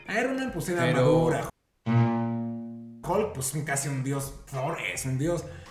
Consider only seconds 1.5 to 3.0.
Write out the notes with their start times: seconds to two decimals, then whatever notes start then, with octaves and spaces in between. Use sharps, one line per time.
1.87 A#2